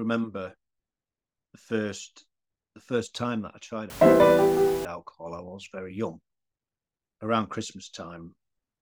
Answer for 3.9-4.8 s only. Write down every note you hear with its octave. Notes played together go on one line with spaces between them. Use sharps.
E3 G3 B3 C5 E5
B4 D5
G4
G4